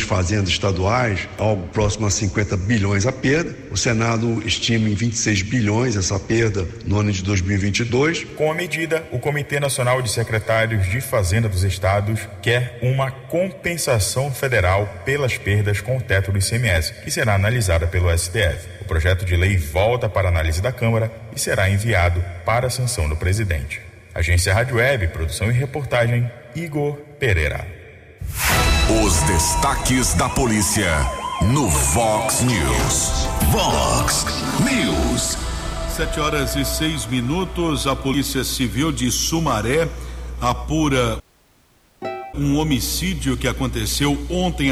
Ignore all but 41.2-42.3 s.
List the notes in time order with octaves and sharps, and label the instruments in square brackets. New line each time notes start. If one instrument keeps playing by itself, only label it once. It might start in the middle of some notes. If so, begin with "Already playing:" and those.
[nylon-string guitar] F#4 E5 [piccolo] G5